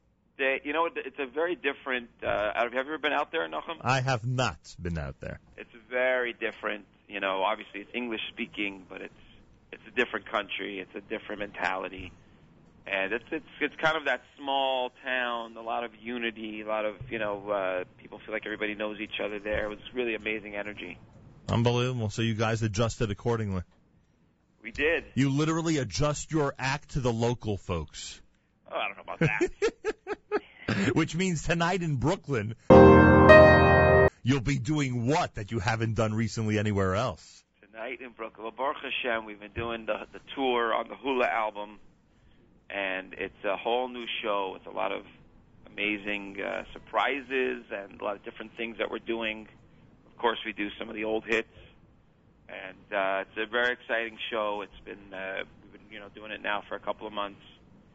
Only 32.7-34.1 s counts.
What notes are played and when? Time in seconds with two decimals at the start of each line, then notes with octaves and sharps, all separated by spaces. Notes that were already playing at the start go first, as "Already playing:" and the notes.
Already playing: F1 D#2 D#3 G3 C5
33.29 D#5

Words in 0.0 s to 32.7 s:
They, you know, it's a very different. Uh, have you ever been out there, Nachum? I have not been out there. It's very different. You know, obviously it's English speaking, but it's it's a different country. It's a different mentality, and it's it's it's kind of that small town. A lot of unity. A lot of you know, uh, people feel like everybody knows each other there. It was really amazing energy. Unbelievable. So you guys adjusted accordingly. We did. You literally adjust your act to the local folks. Oh, I don't know about that. Which means tonight in Brooklyn,